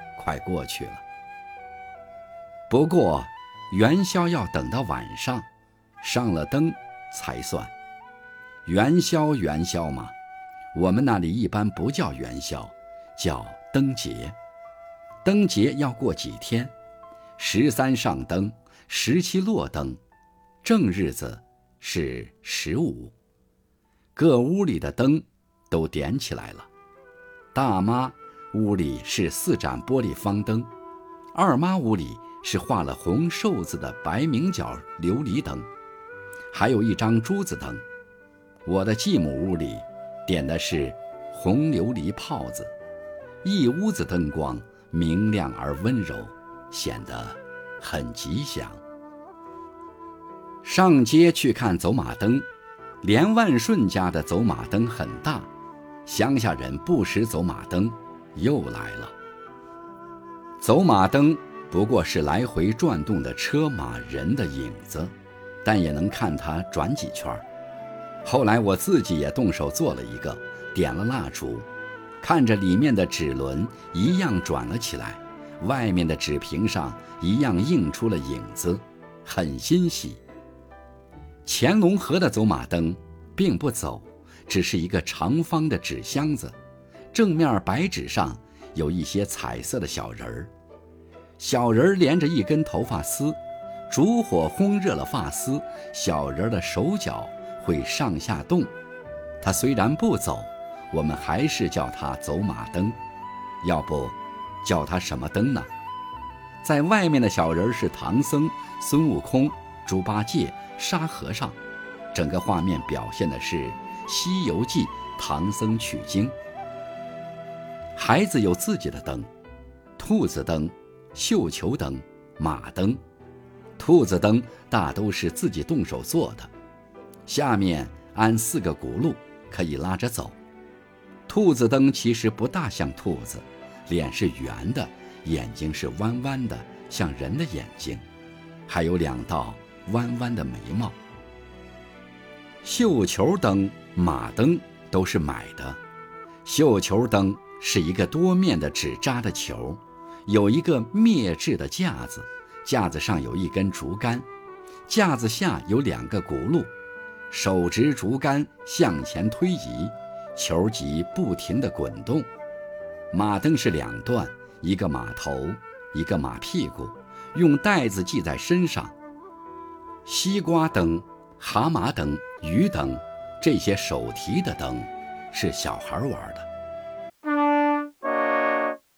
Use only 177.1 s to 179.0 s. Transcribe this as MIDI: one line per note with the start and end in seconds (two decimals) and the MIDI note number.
177.26 177.83 62
178.04 178.70 58
178.04 178.70 62
178.04 178.70 66
178.04 178.70 73
178.04 178.70 75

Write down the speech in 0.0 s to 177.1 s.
快过去了。不过元宵要等到晚上，上了灯才算。元宵元宵嘛，我们那里一般不叫元宵，叫灯节。灯节要过几天，十三上灯，十七落灯，正日子是十五。各屋里的灯都点起来了。大妈屋里是四盏玻璃方灯，二妈屋里是画了红寿字的白明角琉璃灯，还有一张珠子灯。我的继母屋里点的是红琉璃炮子，一屋子灯光。明亮而温柔，显得很吉祥。上街去看走马灯，连万顺家的走马灯很大，乡下人不识走马灯，又来了。走马灯不过是来回转动的车马人的影子，但也能看它转几圈。后来我自己也动手做了一个，点了蜡烛。看着里面的纸轮一样转了起来，外面的纸屏上一样映出了影子，很欣喜。乾隆河的走马灯并不走，只是一个长方的纸箱子，正面白纸上有一些彩色的小人儿，小人儿连着一根头发丝，烛火烘热了发丝，小人儿的手脚会上下动，它虽然不走。我们还是叫它走马灯，要不叫它什么灯呢？在外面的小人是唐僧、孙悟空，猪八戒、沙和尚，整个画面表现的是《西游记》唐僧取经。孩子有自己的灯，兔子灯、绣球灯、马灯。兔子灯大都是自己动手做的，下面安四个轱辘，可以拉着走。兔子灯其实不大像兔子，脸是圆的，眼睛是弯弯的，像人的眼睛，还有两道弯弯的眉毛。绣球灯、马灯都是买的。绣球灯是一个多面的纸扎的球，有一个篾制的架子。架子上有一根竹竿，架子下有两个轱辘，手执竹竿向前推移，球即不停地滚动。马灯是两段，一个马头，一个马屁股，用带子系在身上。西瓜灯、蛤蟆灯、鱼灯，这些手提的灯，是小孩玩的。